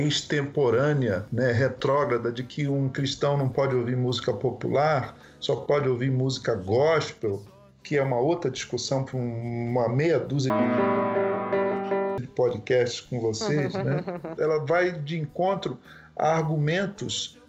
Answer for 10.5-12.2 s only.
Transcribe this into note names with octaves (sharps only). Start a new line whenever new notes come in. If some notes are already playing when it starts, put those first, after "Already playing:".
Already playing: A2 D#4
B2
G3
G3
G3
G3
G3
G3
G3